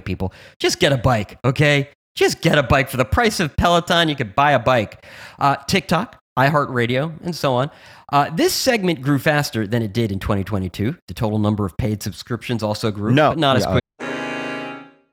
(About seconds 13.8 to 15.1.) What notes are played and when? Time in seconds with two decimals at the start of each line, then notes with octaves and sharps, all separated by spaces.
14.00 E2 C3 D#3 C#4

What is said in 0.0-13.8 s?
people, just get a bike, okay? Just get a bike. For the price of Peloton, you could buy a bike. Uh, TikTok, iHeartRadio, and so on. Uh, this segment grew faster than it did in 2022. The total number of paid subscriptions also grew, no, but not as Yeah, oh, yeah,